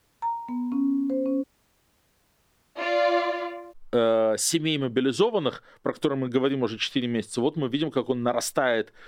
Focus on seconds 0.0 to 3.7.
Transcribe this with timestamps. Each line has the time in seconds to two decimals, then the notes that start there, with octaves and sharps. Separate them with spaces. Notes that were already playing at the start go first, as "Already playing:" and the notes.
0.22 A#5
0.49 B3
0.72 C#4
1.10 C5
1.26 C#4
2.79 F4 D5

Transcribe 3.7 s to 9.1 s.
э, семей мобилизованных, про который мы говорим уже 4 месяца, вот мы видим, как он нарастает